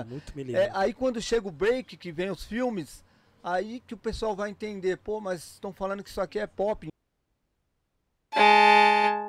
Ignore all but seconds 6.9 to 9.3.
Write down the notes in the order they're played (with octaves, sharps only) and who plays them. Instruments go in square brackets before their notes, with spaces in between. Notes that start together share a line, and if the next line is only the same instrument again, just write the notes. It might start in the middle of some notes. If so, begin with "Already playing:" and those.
[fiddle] G#3 A5